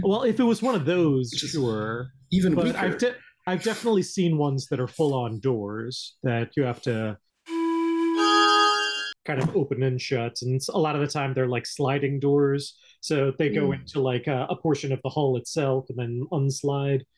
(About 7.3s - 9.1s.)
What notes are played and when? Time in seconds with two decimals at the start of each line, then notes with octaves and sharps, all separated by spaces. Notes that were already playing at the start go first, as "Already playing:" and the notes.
7.48 E4
8.17 G#4 F6 G6 G#6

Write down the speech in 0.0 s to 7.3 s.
Well, if it was one of those, Just- sure. Even but weaker. I've de- I've definitely seen ones that are full on doors that you have to